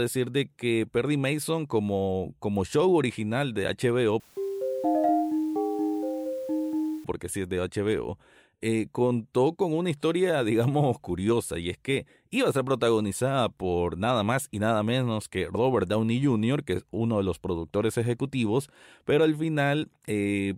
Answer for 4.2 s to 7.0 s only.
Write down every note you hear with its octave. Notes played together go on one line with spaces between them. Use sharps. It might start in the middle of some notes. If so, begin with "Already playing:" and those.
G4
C5
D#4 F5
D#5
D#4 F5
D#4
G#4 G5
D#4
C5
C5
D#4
D#4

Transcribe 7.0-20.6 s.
porque sí es de HBO, eh, contó con una historia, digamos, curiosa, y es que iba a ser protagonizada por nada más y nada menos que Robert Downey Jr., que es uno de los productores ejecutivos, pero al final, eh,